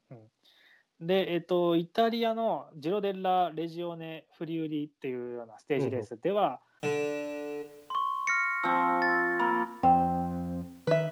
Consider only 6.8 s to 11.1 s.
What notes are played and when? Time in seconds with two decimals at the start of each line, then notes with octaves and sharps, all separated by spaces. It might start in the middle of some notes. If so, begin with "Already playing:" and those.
6.83 D3
7.90 C6 C#6
8.27 F6 A#6 C#7
8.63 F3 C4 E6
9.02 A6
9.40 A#3 B5
9.83 F2 C4 C5 G5
10.87 D#3 B4 E5